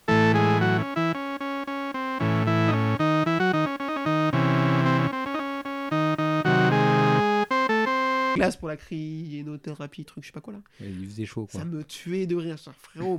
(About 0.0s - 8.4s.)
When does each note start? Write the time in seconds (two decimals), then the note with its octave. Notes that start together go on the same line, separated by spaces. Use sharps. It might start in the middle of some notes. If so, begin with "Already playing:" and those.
0.08 A2 E3 A3 A4
0.34 G#3 G#4
0.61 F#3 F#4
0.78 C#4
0.96 E3 E4
1.15 C#4
1.40 C#4
1.67 C#4
1.94 C4
2.20 A2 E3 C#4
2.47 E3 E4
2.68 D#4
2.73 C#4
2.99 D#3 D#4
3.26 E3 E4
3.40 F#3 F#4
3.53 D#3 D#4
3.66 C#4
3.80 C#4
3.88 D#4
3.96 C#4
4.05 D#3 D#4
4.33 C3 E3 C#4
4.86 C4
4.99 C#4
5.13 C4
5.26 C#4
5.34 D#4
5.39 C#4
5.65 C#4
5.91 D#3 D#4
6.18 D#3 D#4
6.45 C3 D#3 F#3 F#4
6.71 G#3 G#4
7.51 C4 C5
7.69 A3 A4
7.86 C4 C5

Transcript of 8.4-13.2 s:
glace pour la cryénothérapie, truc, je sais pas quoi là. Et il faisait chaud quoi. Ça me tuait de rire, ça, frérot.